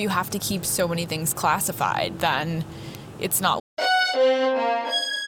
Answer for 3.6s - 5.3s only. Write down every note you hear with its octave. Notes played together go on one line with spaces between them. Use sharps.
F#5
C4
A#3
G#6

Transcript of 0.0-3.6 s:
you have to keep so many things classified, then it's not